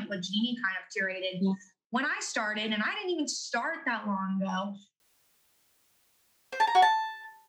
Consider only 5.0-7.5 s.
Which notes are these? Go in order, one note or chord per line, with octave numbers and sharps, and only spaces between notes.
C5
A5
A#5
F#4
A5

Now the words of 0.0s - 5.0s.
at what Jeannie kind of curated. Yeah. When I started, and I didn't even start that long ago,